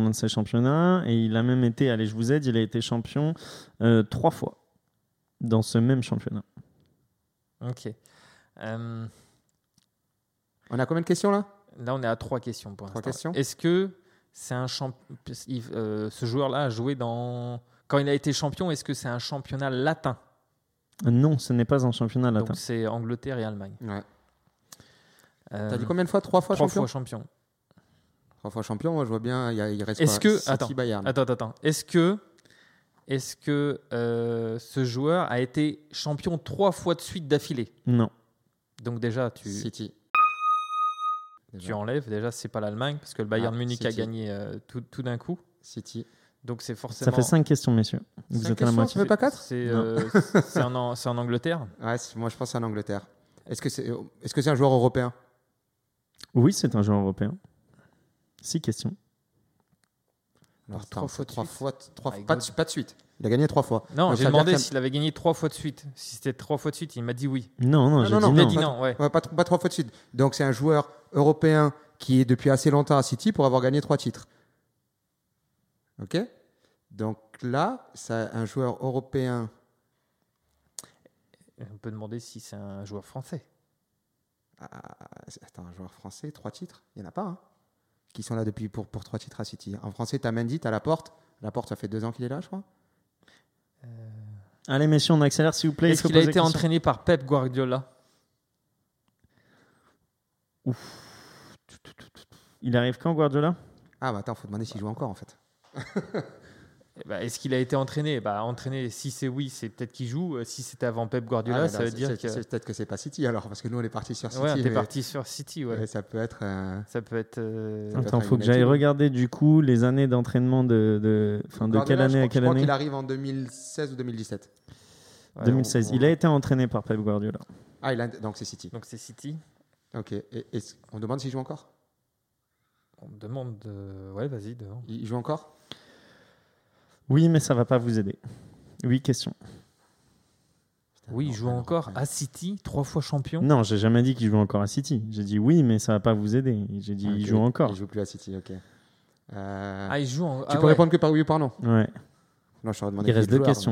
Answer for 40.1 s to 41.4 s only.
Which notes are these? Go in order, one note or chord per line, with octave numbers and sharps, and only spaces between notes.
D#6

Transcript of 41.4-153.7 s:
déjà. tu enlèves. Déjà, c'est pas l'Allemagne parce que le Bayern Ah, Munich a gagné euh, tout, tout d'un coup. City. Donc c'est forcément. Ça fait 5 questions, messieurs. Vous Cinq êtes à la questions, moitié. ça fait pas quatre? C'est euh, c'est en, An- c'est en Angleterre. Ouais, c'est- moi je pense en Angleterre. Est-ce que c'est est-ce que c'est un joueur européen? Oui, c'est un joueur européen. 6 questions. Alors, trois fois de trois suite. fois, trois, pas, de, God. pas de suite. Il a gagné trois fois. Non, j'ai demandé s'il avait gagné trois fois de suite. Si c'était trois fois de suite, il m'a dit oui. Non, non, Non, non, dit non, dit pas- non, ouais. Pas, pas trois fois de suite. Donc c'est un joueur européen qui est depuis assez longtemps à City pour avoir gagné trois titres. Ok? Donc là, c'est un joueur européen. On peut demander si c'est un joueur français. Ah, attends, un joueur français, trois titres Il n'y en a pas, hein Qui sont là depuis pour, pour trois titres à City. En français, t'as Mendy, t'as Laporte. Laporte, ça fait deux ans qu'il est là, je crois. Allez, messieurs, on accélère, s'il vous plaît. il Est-ce qu'il a été question. entraîné par Pep Guardiola? Il arrive quand, Guardiola? Ah, bah attends, faut demander s'il joue encore, en fait. Eh ben, Est-ce qu'il a été entraîné? Bah, Entraîné, si c'est oui, c'est peut-être qu'il joue. Euh, Si c'était avant Pep Guardiola, Ah, ça veut c'est- dire c'est- que. c'est Peut-être que c'est pas City alors, parce que nous on est parti sur City. Ouais, t'es mais- parti sur City, ouais. ça peut être. euh, Ça peut être. euh, peut être Attends, faut que j'aille regarder du coup les années d'entraînement de. de... Enfin, de quelle année je à quelle Je crois année qu'il arrive en 2016 ou 2017. Ouais, 2016. on- Il a été entraîné par Pep Guardiola. Ah, il a... donc c'est City. Donc c'est City. Ok. Et, on demande s'il joue encore? On demande. de- Ouais, vas-y, il joue encore? Oui, mais ça va pas vous aider. Oui, question. Oui, il joue encore à City, trois fois champion. Non, j'ai jamais dit qu'il joue encore à City. J'ai dit oui, mais ça va pas vous aider. J'ai dit il Ok, joue encore. Il joue plus à City, ok. Euh, Ah, il joue en. tu ah peux ouais. répondre que par oui ou par non Ouais. Non, je t'aurais demandé Il qui reste le deux joueur, questions.